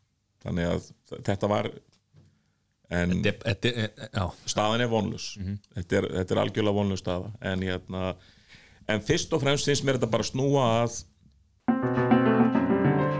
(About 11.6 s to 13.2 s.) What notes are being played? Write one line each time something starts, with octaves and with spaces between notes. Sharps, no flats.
C4
B2
B2
C4
A3
C4
F#2
G3
D3
C5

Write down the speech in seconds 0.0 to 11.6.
Þannig að þetta var en Þetta- þetta er- já, staðan er vonlus þetta, er, þetta er algjörlega vonlus staða. En, hérna, en fyrst og fremst finnst mér þetta bara snúa að